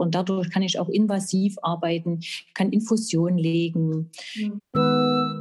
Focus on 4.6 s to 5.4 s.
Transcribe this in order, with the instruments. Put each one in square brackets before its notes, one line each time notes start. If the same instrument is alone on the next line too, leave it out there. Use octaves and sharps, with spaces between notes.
[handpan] D#3 G#3 B4 [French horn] B3 [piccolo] E6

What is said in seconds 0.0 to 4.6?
Und dadurch kann ich auch invasiv arbeiten, kann Infusion legen Mhm.